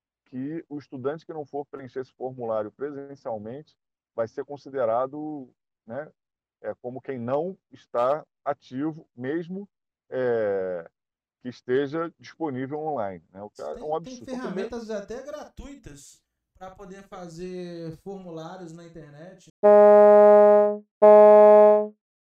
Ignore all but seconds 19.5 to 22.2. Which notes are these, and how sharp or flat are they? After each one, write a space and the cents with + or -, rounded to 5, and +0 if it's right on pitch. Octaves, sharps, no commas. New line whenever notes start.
G#3 +0
G#3 +20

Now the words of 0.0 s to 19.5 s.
que o estudante que não for preencher esse formulário presencialmente vai ser considerado né, é, como quem não está ativo, mesmo é, que esteja disponível online. Né? O cara, tem, é um absurdo. Tem ferramentas até gratuitas para poder fazer formulários na internet.